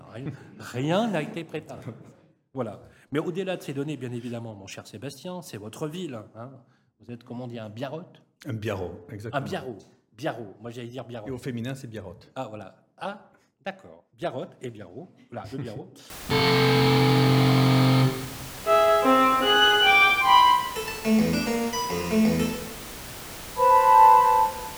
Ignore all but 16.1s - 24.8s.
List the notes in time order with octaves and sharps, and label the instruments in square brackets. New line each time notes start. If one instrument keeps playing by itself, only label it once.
[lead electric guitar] C3 A4
[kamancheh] G#4 E5
C4
G#4 F#6
G5 D6
B5 C6
[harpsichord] A4
A5
A3
E2
D4
A#3
B5
F2
A3
E2
A4
[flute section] B4 C5 A5 B5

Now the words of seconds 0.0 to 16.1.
Hein. Rien n'a été préparé. Voilà. Mais au-delà de ces données, bien évidemment, mon cher Sébastien, c'est votre ville. Hein. Vous êtes, comment on dit, un biarrote Un biarrot, exactement. Un biarrot. Biarrot. Moi, j'allais dire biarrot. Et au féminin, c'est biarrote. Ah, voilà. Ah, d'accord. Biarrote et biarrot. Voilà, le biarrot.